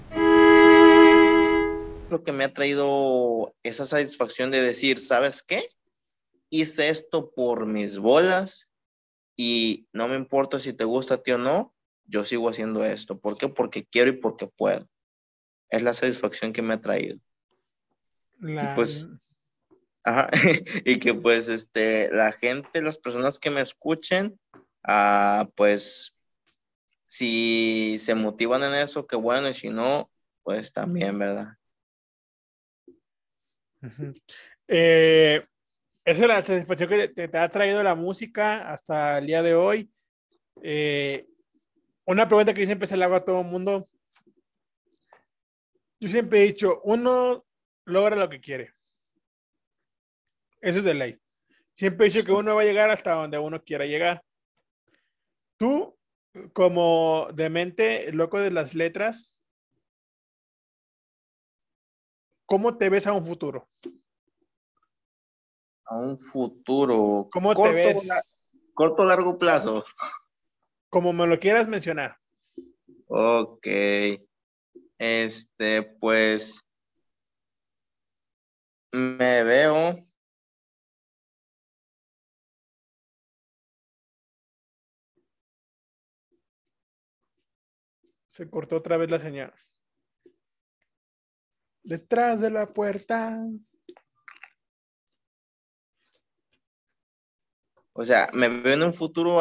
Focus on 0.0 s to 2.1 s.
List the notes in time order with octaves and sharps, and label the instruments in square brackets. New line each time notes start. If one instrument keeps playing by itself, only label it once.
[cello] E4 G#4